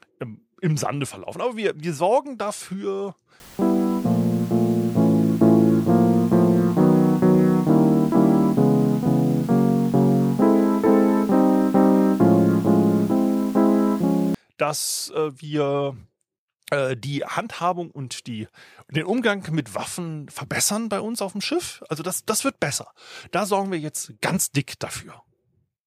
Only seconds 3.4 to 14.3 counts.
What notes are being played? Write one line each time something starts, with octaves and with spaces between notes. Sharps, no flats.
G3 B3 E4 G4
A#2 F3 A3
A#2 F3 A3
A2 E3 A3 C#4 F4
A2 E3 A3 C#4 F4
A2 F3 A#3
A2 F3 A#3
D#3 F#3 B3
D#3 F#3 B3
D#3 G3 A#3 C#4 E4
D#3 G3 A#3 C#4 E4
C#3 E3 G#3 B3
C#3 E3 G#3 B3
C#3 F#3 A#3
C#3 F#3 A#3
G#3 C4 E4 A4
G#3 C4 E4 A4
G3 C4 D#4
G3 C4 D#4
A2 F3 G#3 C#4 F4
A2 F3 G#3 C#4 F4
G#3 C4 E4
G#3 C4 E4
F3 G#3 C#4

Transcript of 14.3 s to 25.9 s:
dass äh, wir die Handhabung und die den Umgang mit Waffen verbessern bei uns auf dem Schiff. Also das das wird besser. Da sorgen wir jetzt ganz dick dafür.